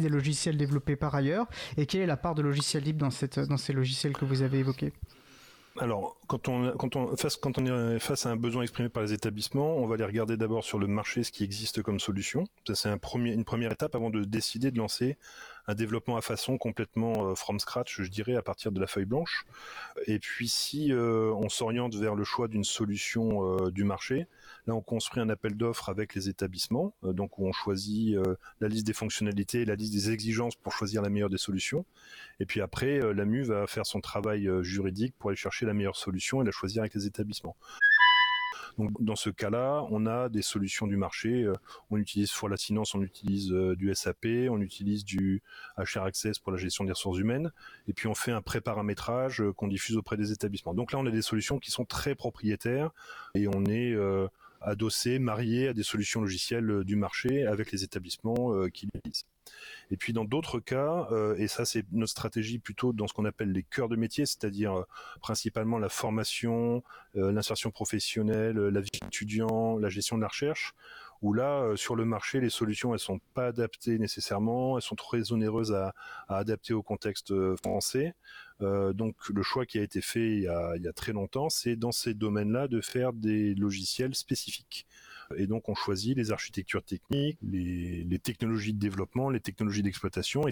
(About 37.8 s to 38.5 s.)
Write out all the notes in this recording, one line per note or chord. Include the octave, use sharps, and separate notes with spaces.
G#6
A6
B5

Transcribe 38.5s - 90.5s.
Donc, dans ce cas-là, on a des solutions du marché. On utilise pour la finance, on utilise du SAP, on utilise du HR Access pour la gestion des ressources humaines, et puis on fait un pré-paramétrage euh, qu'on diffuse auprès des établissements. Donc là, on a des solutions qui sont très propriétaires et on est euh, adossé, marié à des solutions logicielles euh, du marché avec les établissements qui l'utilisent. Et puis dans d'autres cas, et ça c'est notre stratégie plutôt dans ce qu'on appelle les cœurs de métier, c'est-à-dire principalement la formation, l'insertion professionnelle, la vie étudiant, la gestion de la recherche, où là, euh, sur le marché, les solutions, elles sont pas adaptées nécessairement, elles sont très onéreuses à, adapter au contexte euh, français. Euh, donc le choix qui a été fait il y a, très longtemps, c'est dans ces domaines-là de faire des logiciels spécifiques. Et donc on choisit les architectures techniques, les technologies de développement, les technologies d'exploitation, et